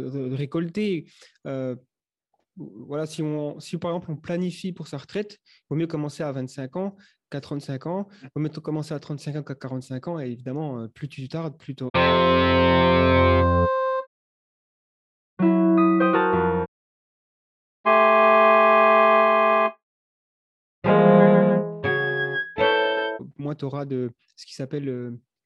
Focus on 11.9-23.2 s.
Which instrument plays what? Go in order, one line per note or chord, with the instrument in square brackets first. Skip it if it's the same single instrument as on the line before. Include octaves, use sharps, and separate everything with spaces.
[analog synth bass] F2 [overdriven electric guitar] C3 [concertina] C5
[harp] F#3 E4
D#6 B6
C5 G5 D#6
F#4 A#4 A5 A6
F2
[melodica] A3 G4 G#5 C6
[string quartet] E3 G#3 [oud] F3 G3 A#3
[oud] C#3 F#4 [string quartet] G#6
[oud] E4 B4 C#5 [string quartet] A4 G6